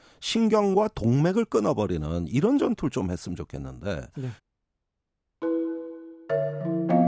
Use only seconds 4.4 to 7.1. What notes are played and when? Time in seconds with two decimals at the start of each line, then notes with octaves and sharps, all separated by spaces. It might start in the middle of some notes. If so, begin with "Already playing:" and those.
5.42 E4 B4
6.29 D3 A#4 C#5 E5
6.61 F3 E4
6.89 F3 B3 C4 F4 D#5 F5